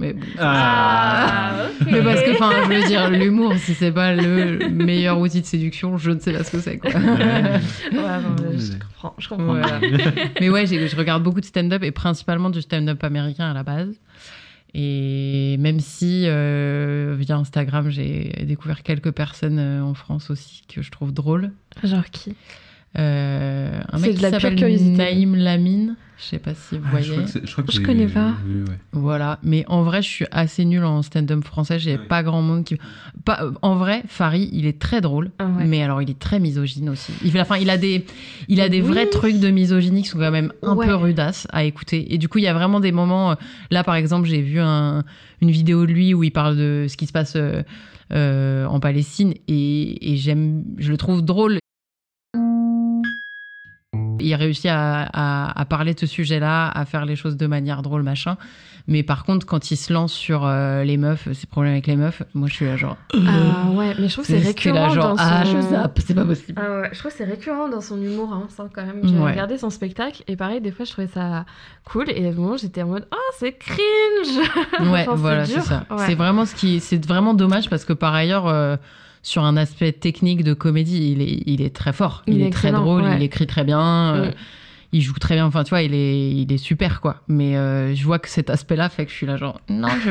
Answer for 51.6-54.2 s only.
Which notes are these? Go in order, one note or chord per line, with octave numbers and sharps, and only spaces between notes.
A#3
G#6
A2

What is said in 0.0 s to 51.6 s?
Mais bon. Ah, ok. Mais parce que, enfin, je veux dire, l'humour, si c'est pas le meilleur outil de séduction, je ne sais pas ce que c'est, quoi. Ouais, bon, je comprends, je comprends. Voilà. Mais ouais, j'ai- je regarde beaucoup de stand-up et principalement du stand-up américain à la base. Et même si euh, via Instagram, j'ai découvert quelques personnes euh, en France aussi que je trouve drôles. Genre qui? Euh, un mec de qui s'appelle. Naïm Lamine. Je sais pas si vous Ah, je voyez. que je crois que Je connais pas. vu, ouais. Voilà, mais en vrai, je suis assez nulle en stand-up français. J'ai pas grand monde qui. Pas, euh, en vrai, Farid, il est très drôle, Ah ouais. mais alors il est très misogyne aussi. Il, fait- enfin, il a des, il a des vrais trucs de misogynie qui sont quand même un Ouais. peu rudasses à écouter. Et du coup, il y a vraiment des moments. euh, Là, par exemple, j'ai vu un- une vidéo de lui où il parle de ce qui se passe. euh, euh, en Palestine et, et j'aime, je le trouve drôle.